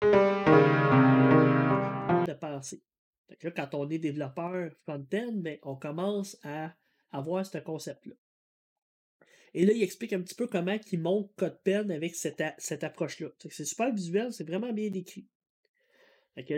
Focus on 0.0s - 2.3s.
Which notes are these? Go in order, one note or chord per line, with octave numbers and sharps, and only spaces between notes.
G#3
G3
D#3
C#3
C3
D#3
G3
F3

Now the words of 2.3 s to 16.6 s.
de penser. quand on est développeur front-end, ben, on commence à avoir ce concept-là. Et là, il explique un petit peu comment il monte CodePen avec cette, cette approche-là. C'est super visuel, c'est vraiment bien décrit. Fait